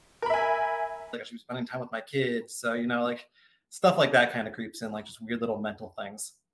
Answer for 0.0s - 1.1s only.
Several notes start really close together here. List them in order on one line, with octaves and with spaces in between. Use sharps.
A#4 B5 E5 G#5